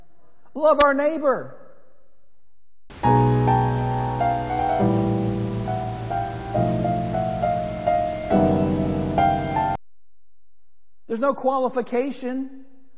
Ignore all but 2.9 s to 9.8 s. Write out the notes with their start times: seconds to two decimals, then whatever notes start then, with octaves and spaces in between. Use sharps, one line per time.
3.03 B1 B2 G#3 G#5 A#5
3.48 G5 A5
4.20 F5 G5
4.50 F#5
4.59 G5
4.69 E5 F#5
4.79 A#1 A2 E3 G3
5.68 E5 F#5
6.10 F5 G5
6.54 B1 A2 F3 A3 D#5 F5
6.84 D#5 F5
7.13 E5 F#5
7.42 D#5 F5
7.87 D#5 F5
8.30 F#1 F#2 D#3 G3 B3 E5 F#5
9.18 F5 G5
9.56 A5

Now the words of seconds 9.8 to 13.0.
There's no qualification.